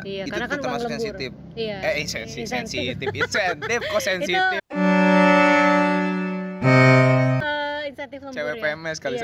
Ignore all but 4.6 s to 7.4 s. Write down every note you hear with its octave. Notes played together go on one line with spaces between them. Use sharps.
F#3 D4
C3 D#5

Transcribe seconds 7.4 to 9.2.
eh, insentif lembur Cewek ya. PMS kali Iya.